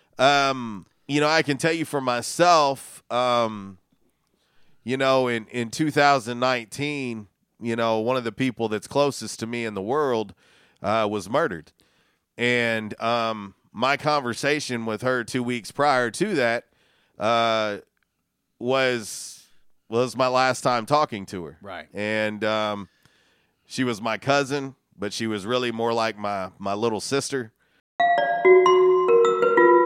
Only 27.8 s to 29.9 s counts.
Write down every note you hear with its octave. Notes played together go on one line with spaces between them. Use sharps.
F5
D5
F#4
C6
A#4
E6
B4
F4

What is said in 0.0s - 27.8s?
Um, you know, I can tell you for myself, um, you know, in, in 2019, you know, one of the people that's closest to me in the world uh, was murdered. And um, my conversation with her two weeks prior to that uh, was was my last time talking to her. Right. And um, she was my cousin, but she was really more like my my little sister.